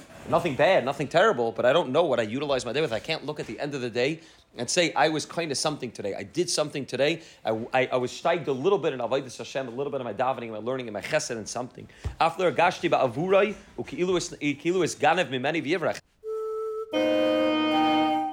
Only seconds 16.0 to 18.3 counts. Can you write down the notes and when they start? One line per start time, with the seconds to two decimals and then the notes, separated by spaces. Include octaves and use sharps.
16.24 A4
16.93 A#2 B3 D#4 C5
17.72 G5